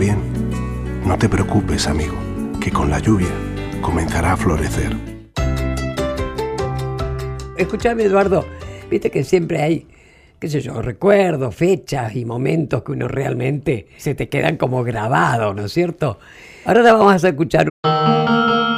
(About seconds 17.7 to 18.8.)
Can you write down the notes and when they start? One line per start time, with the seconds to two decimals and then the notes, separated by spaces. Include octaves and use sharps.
17.84 D#3 E6
18.06 A#3
18.27 A#3 F6
18.48 A#3